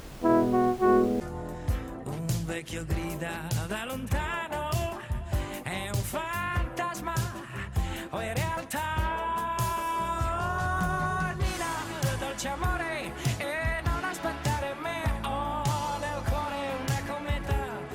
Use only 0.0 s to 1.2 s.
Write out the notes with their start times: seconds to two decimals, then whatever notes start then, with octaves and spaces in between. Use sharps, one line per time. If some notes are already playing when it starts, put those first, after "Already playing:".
0.21 B2 G#3 B3 E4
0.51 F#4
0.79 A2 G#3 B3 F#4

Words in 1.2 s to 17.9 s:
Vecchio grida da lontano, è un fantasma o è realtà? Nina, dolce amore, e non aspettare me, ho nel cuore una cometa,